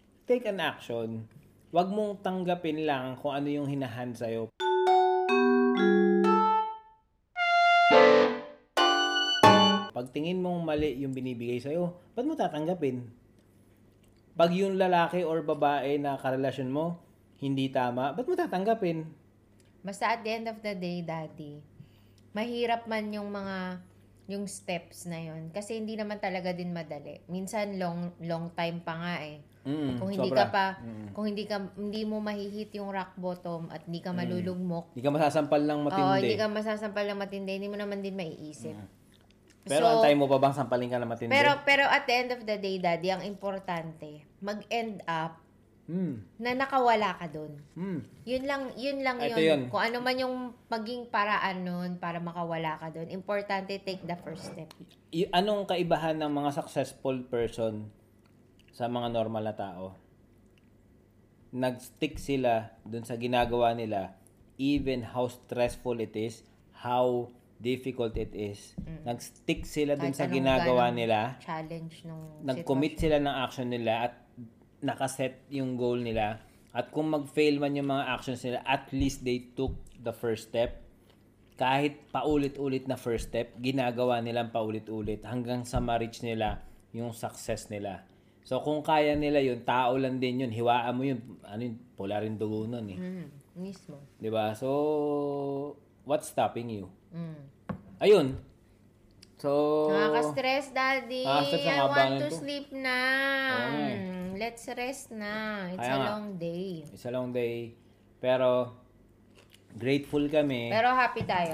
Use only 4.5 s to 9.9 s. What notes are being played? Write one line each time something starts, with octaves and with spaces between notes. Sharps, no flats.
F#4 A5
F#5
B3 G4 C#6
G3 F4 G#4
A4
F5
B3 D4 A4 C5 D5
D3 F4 G4 F#6
G3 D#4 G#4 A5 C#6 F#6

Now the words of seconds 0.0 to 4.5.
take an action. Huwag mong tanggapin lang kung ano yung hinahan sa'yo.